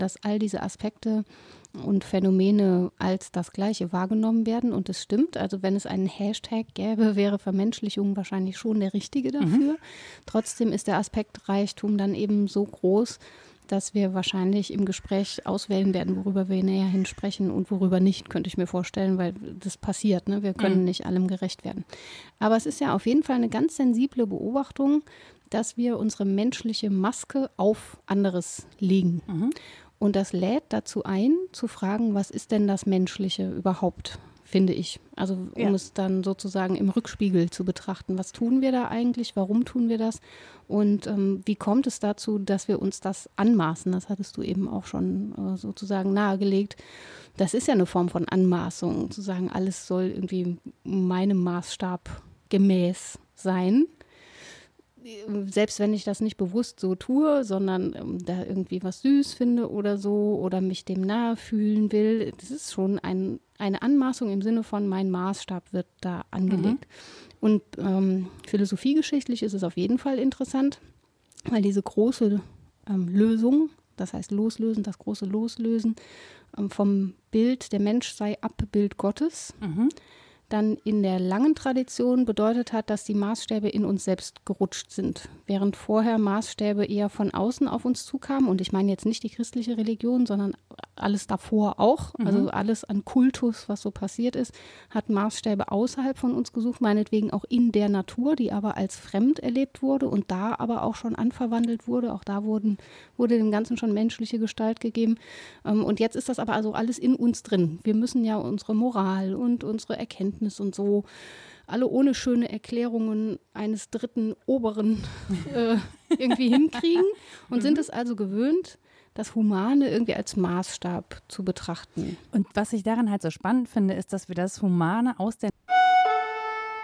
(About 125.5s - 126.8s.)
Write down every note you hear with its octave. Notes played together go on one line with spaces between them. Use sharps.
F#5
A4